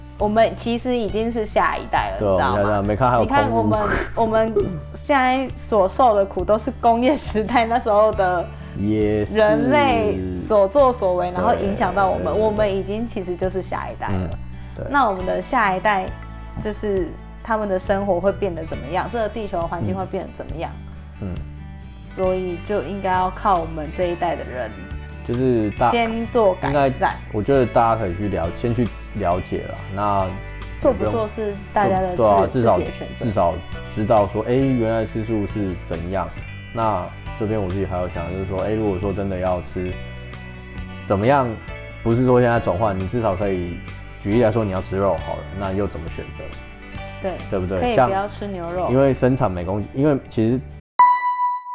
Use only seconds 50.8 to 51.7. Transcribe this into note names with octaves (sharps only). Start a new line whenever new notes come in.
B5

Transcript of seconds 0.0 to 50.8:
我们其实已经是下一代了，对，你知道吗？没看还有你看我们我们现在所受的苦，都是工业时代那时候的人类所作所为，然后影响到我们。我们已经其实就是下一代了。那我们的下一代，就是他们的生活会变得怎么样？这个地球的环境会变得怎么样？嗯。嗯所以就应该要靠我们这一代的人，就是先做改善。我觉得大家可以去了，先去了解了。那做不做是大家的自己的选择。至少至少知道说，哎、欸，原来吃素是怎样。那这边我自己还有想，就是说，哎、欸，如果说真的要吃，怎么样？不是说现在转换，你至少可以举例来说，你要吃肉好了，那又怎么选择？对，对不对？可以不要吃牛肉，因为生产每公斤，因为其实。